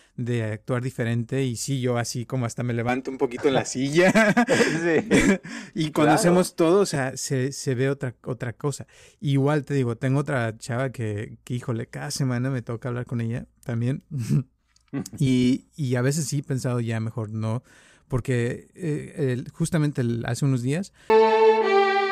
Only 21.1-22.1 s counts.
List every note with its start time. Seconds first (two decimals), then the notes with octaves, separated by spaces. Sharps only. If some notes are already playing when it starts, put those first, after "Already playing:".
Already playing: A3 A4
21.65 G4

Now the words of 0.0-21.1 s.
de actuar diferente y sí, yo así como hasta me levanto un poquito en la silla. y cuando hacemos todo, o sea, se, se, ve otra, otra cosa. Igual te digo, tengo otra chava que, que, híjole, cada semana me toca hablar con ella también. y, y a veces sí he pensado ya mejor no, porque eh, justamente hace unos días